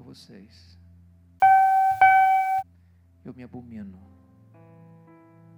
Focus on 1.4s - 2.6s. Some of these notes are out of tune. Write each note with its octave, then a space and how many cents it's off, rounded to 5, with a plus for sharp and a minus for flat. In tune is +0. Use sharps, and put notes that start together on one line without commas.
G5 -35
G5 -45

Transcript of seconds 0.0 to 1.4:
vocês.